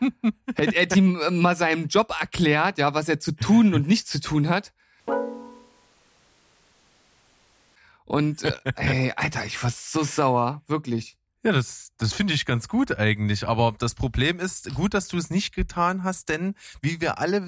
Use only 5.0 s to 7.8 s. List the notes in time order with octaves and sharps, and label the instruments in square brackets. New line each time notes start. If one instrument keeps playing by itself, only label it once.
[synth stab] A#3 C#4 G#4 A#4 B4